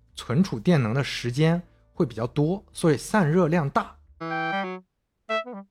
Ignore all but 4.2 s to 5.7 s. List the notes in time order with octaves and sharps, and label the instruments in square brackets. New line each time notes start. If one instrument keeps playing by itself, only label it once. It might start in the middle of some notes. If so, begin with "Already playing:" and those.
Already playing: [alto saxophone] E3
[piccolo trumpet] G5
[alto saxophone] G3
F#3
[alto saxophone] A3 [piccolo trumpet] E5
[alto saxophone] B3
G3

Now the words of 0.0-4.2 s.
存储电能的时间会比较多，所以散热量大。